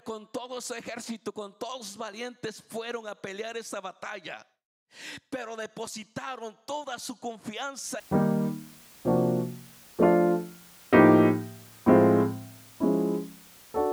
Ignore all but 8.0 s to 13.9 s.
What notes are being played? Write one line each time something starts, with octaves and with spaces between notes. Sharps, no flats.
D#3 G3 A#3 D#4
C3 F3 A#3 D4 F#4
F3 A3 D4 F4
A2 F3 A#3 D#4 G4
A2 F3 G#3 C4 F4
F3 G#3 C#4 E4
D4 F#4 A4